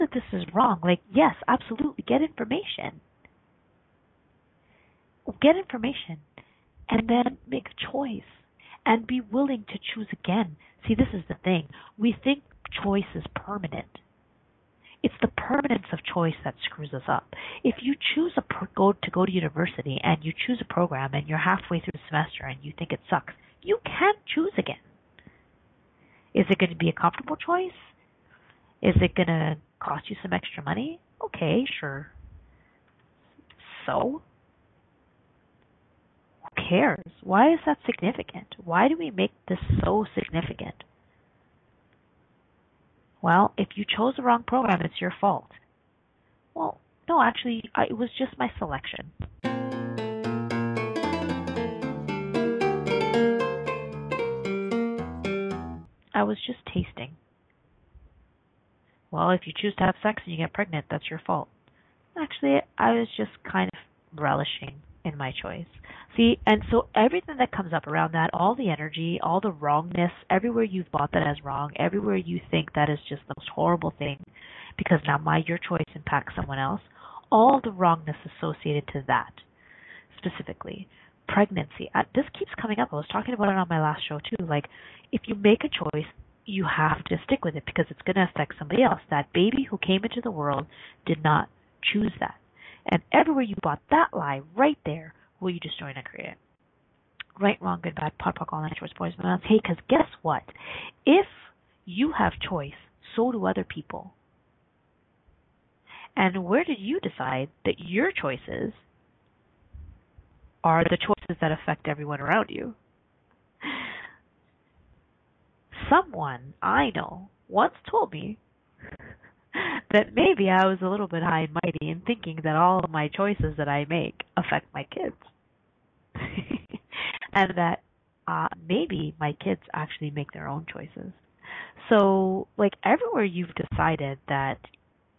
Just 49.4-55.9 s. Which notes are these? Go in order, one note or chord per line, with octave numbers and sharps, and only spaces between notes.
A#2 C4
A#2
A3
A#2
A#2
A3
E4
F2 D4
E4
D4
E3 C4
C4
A3 A#3
D2 C4
G3 D4
A#3 E4
D2 G4
G3 A#4
A4
A#3
D2 C5
A3 C5
D2
C5
C2 A#4
G3
A#3
E2
G3
E2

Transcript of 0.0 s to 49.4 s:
that this is wrong. Like, yes, absolutely, get information. Get information and then make a choice and be willing to choose again. See, this is the thing. We think choice is permanent it's the permanence of choice that screws us up. If you choose a pro- go to go to university and you choose a program and you're halfway through the semester and you think it sucks, you can choose again. Is it going to be a comfortable choice? Is it going to cost you some extra money? Okay, sure. So, who cares? Why is that significant? Why do we make this so significant? Well, if you chose the wrong program, it's your fault. Well, no, actually, I, it was just my selection.